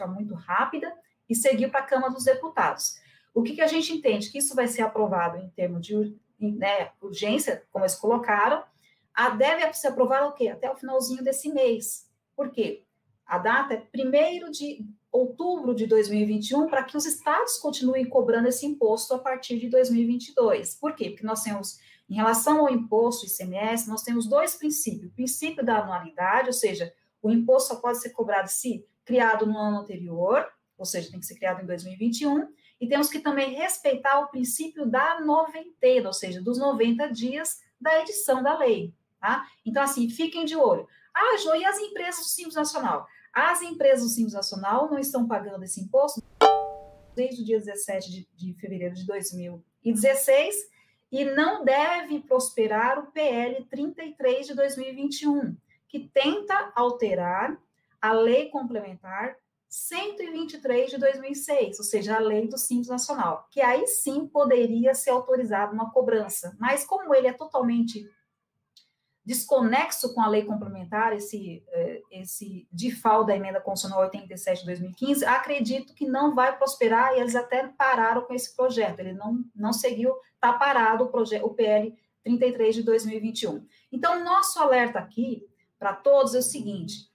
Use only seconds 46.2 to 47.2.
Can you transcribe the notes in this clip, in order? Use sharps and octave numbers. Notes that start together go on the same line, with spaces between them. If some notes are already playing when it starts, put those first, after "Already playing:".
A4 D5 G5